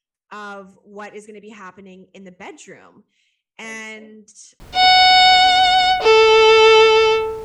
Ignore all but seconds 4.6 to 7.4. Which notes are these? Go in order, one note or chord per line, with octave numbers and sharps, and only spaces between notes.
F#5
A4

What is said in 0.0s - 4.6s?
of what is going to be happening in the bedroom. And